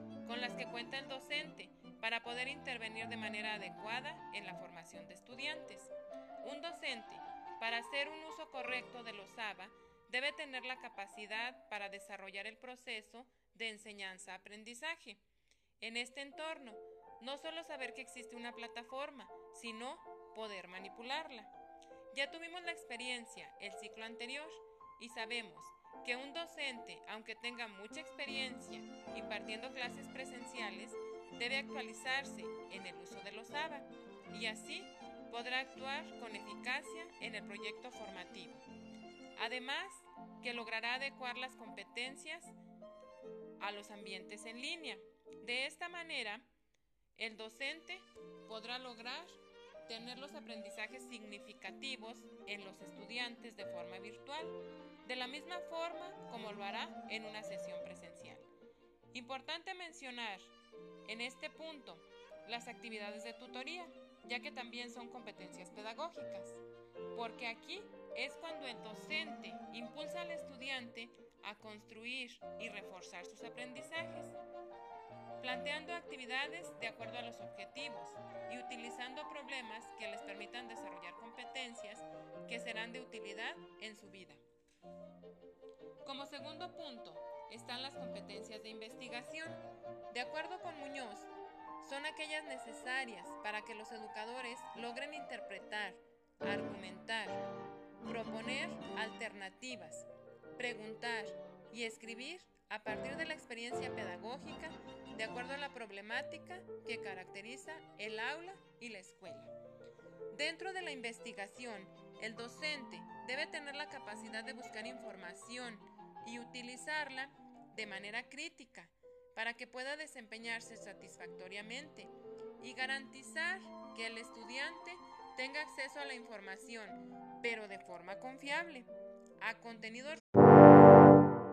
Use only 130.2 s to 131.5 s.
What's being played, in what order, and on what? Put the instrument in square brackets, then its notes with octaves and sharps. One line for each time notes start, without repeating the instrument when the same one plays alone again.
[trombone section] G2 A#2 D3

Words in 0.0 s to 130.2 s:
con las que cuenta el docente para poder intervenir de manera adecuada en la formación de estudiantes. Un docente, para hacer un uso correcto de los ABA, debe tener la capacidad para desarrollar el proceso de enseñanza-aprendizaje. En este entorno, no solo saber que existe una plataforma, sino poder manipularla. Ya tuvimos la experiencia el ciclo anterior y sabemos que un docente, aunque tenga mucha experiencia impartiendo clases presenciales, debe actualizarse en el uso de los ABA y así podrá actuar con eficacia en el proyecto formativo. Además, que logrará adecuar las competencias a los ambientes en línea. De esta manera, el docente podrá lograr tener los aprendizajes significativos en los estudiantes de forma virtual, de la misma forma como lo hará en una sesión presencial. Importante mencionar en este punto las actividades de tutoría, ya que también son competencias pedagógicas, porque aquí es cuando el docente impulsa al estudiante a construir y reforzar sus aprendizajes planteando actividades de acuerdo a los objetivos y utilizando problemas que les permitan desarrollar competencias que serán de utilidad en su vida. Como segundo punto están las competencias de investigación. De acuerdo con Muñoz, son aquellas necesarias para que los educadores logren interpretar, argumentar, proponer alternativas, preguntar y escribir a partir de la experiencia pedagógica de acuerdo a la problemática que caracteriza el aula y la escuela. Dentro de la investigación, el docente debe tener la capacidad de buscar información y utilizarla de manera crítica para que pueda desempeñarse satisfactoriamente y garantizar que el estudiante tenga acceso a la información, pero de forma confiable, a contenidos